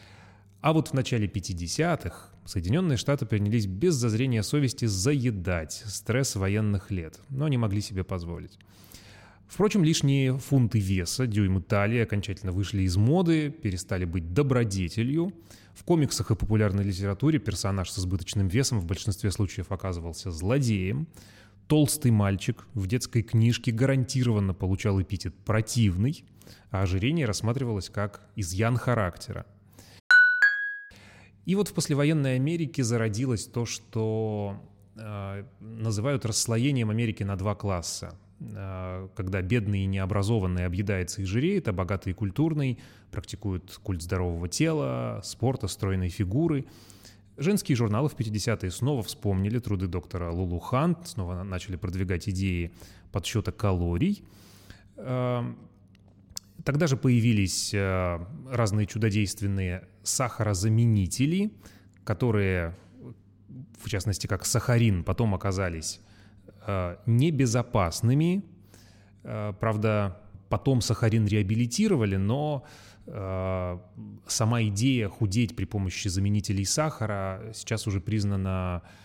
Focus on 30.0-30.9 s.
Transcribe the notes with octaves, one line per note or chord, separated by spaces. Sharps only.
F#6
G#6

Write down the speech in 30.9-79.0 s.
И вот в послевоенной Америке зародилось то, что э, называют расслоением Америки на два класса. А, когда бедный и необразованный объедается и жиреет, а богатый и культурный практикуют культ здорового тела, спорта, стройной фигуры. Женские журналы в 50-е снова вспомнили труды доктора Лулу Хант, снова начали продвигать идеи подсчета калорий. А, Тогда же появились разные чудодейственные сахарозаменители, которые, в частности, как сахарин, потом оказались небезопасными. Правда, потом сахарин реабилитировали, но э, сама идея худеть при помощи заменителей сахара сейчас уже признана,